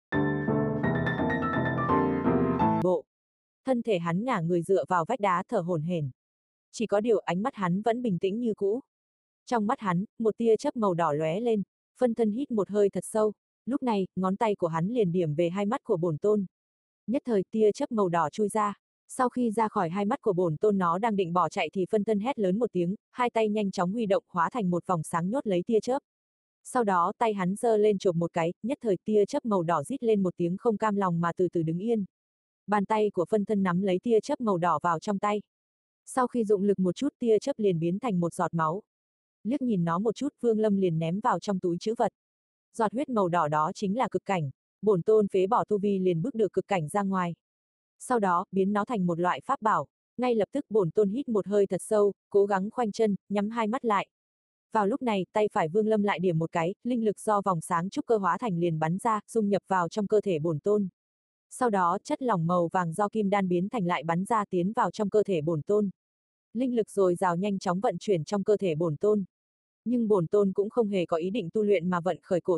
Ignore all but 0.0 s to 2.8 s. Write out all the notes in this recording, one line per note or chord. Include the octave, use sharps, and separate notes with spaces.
D2 D3 G3 A6
E1 D2 D3 A3
F1 E2 E3 A#6
A6
A6
G1 F2 E3 A#3 A6
A#6
E6
F1 F2 E3 A6
A6
D6
F2 D3 G3 A#3 C6
E2 C3 F3 A#3
A2 E3 A5